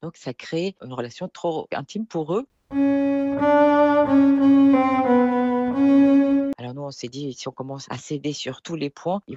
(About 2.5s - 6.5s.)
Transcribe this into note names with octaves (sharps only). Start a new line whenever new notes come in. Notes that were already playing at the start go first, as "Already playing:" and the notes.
C#4
D4
C#4
C#4
C4
B3
C#4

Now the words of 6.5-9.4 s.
Alors nous, on s'est dit, si on commence à céder sur tous les points, ils